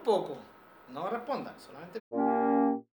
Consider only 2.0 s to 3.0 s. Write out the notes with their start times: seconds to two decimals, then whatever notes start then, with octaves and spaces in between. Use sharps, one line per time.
2.13 A#2 A#3 C#4 G4